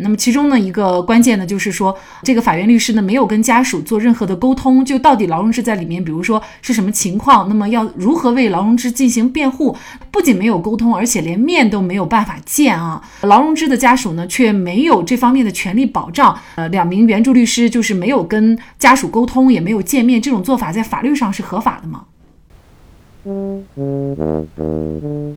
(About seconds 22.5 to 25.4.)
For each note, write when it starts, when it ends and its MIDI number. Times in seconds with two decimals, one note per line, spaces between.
23.26 23.59 55
23.77 24.13 49
24.17 24.41 39
24.57 24.98 39
25.01 25.31 50